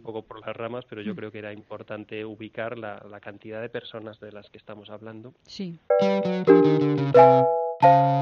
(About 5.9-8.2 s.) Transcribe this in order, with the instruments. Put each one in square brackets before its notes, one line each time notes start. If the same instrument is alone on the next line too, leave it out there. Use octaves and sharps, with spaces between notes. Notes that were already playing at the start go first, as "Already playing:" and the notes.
Already playing: [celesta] B4 D5 G5
[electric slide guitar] G3
F#3
[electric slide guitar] F3 [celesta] D4 G4 A#4
[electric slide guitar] D#3
D3
C#3
[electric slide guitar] C3 [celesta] B4 E5 G#5
[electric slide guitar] C#3 [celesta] C5 F5 A5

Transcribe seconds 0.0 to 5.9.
un poco por las ramas, pero yo creo que era importante ubicar la, la cantidad de personas de las que estamos hablando. Sí.